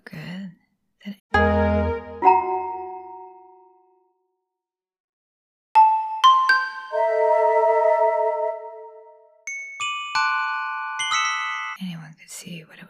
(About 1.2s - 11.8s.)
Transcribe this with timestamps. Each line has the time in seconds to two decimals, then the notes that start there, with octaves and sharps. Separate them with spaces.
1.34 E2 G#3 G#4 A#4
2.22 F4 F#4 F#5 A#5
5.75 A5
6.24 C6
6.49 G6
6.92 A4 D#5 E5 A#5
9.47 C#7
9.80 D6 D#7 F#7
10.15 A5 C6 D6 F#6 D7
10.99 C7 F#7 G7
11.11 D#6 E6 B6 C#7 E7
11.25 B6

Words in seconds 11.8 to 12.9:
anyone could see what it